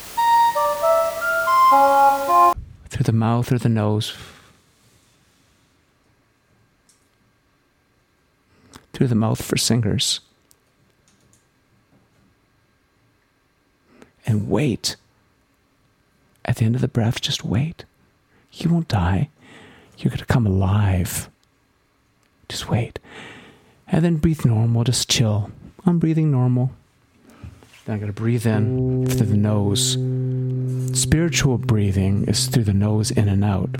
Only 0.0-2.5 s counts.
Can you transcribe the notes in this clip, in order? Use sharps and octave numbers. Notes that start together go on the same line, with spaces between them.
A#5
D5
E5
F6
C6
C#4
F4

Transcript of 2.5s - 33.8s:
through the mouth or the nose. Through the mouth for singers. And wait. At the end of the breath, just wait. You won't die. You're going to come alive. Just wait. And then breathe normal, just chill. I'm breathing normal. Then I'm going to breathe in through the nose. Spiritual breathing is through the nose in and out.